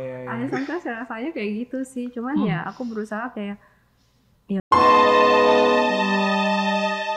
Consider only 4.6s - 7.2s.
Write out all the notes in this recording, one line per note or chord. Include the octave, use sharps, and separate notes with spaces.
G#2 C#3 B3 D#5 A5 C6
G3